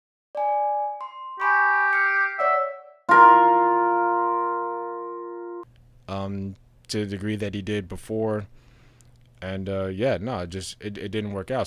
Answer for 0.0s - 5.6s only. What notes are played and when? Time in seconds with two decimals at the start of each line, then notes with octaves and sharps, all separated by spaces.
0.35 D5 G#5
1.01 C6
1.40 G4 G#5 B5 C#6
1.93 F6 C7 C#7
2.39 C#5 D5 E5 F#5
3.09 F4 A#4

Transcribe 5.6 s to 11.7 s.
um, to the degree that he did before. And uh, yeah, no, it just it, it didn't work out.